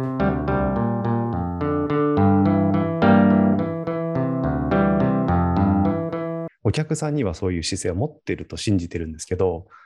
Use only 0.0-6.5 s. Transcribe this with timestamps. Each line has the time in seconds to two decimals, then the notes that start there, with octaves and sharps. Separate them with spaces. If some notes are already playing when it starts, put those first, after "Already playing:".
Already playing: C3
0.20 D2 G3
0.48 C2 G3
0.76 A#2
1.05 A#2
1.33 F2
1.61 D3
1.90 D3
2.17 G2
2.46 E3
2.74 E3
3.02 G2 G3 A#3
3.30 E3
3.59 E3
3.87 E3
4.15 C3
4.44 D2
4.71 E3 G3
5.00 C3
5.28 F2
5.57 G2
5.85 E3
6.13 E3